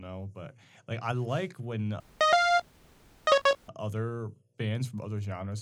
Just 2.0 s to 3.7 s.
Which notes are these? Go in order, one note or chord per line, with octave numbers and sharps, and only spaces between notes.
D#5
F5
D#5
C#5
C#5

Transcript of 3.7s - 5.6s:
other bands from other genres